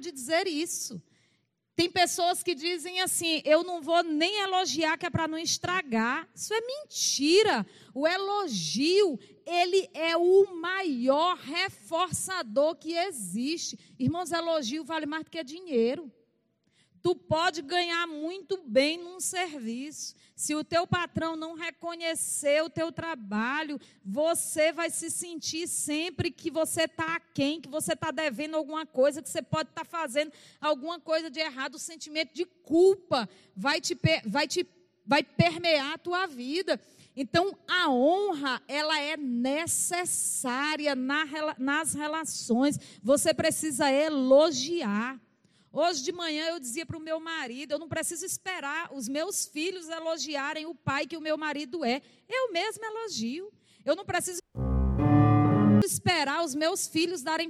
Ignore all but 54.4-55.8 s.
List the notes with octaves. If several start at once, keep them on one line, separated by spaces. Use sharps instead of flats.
C2
A2 D3
A2 G#3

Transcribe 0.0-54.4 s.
de dizer isso. Tem pessoas que dizem assim: eu não vou nem elogiar, que é para não estragar. Isso é mentira. O elogio, ele é o maior reforçador que existe. Irmãos, elogio vale mais do que dinheiro. Tu pode ganhar muito bem num serviço. Se o teu patrão não reconhecer o teu trabalho, você vai se sentir sempre que você está aquém, que você está devendo alguma coisa, que você pode estar tá fazendo alguma coisa de errado. O sentimento de culpa vai te, vai te vai permear a tua vida. Então, a honra, ela é necessária nas relações. Você precisa elogiar. Hoje de manhã eu dizia para o meu marido: eu não preciso esperar os meus filhos elogiarem o pai que o meu marido é. Eu mesmo elogio. Eu não preciso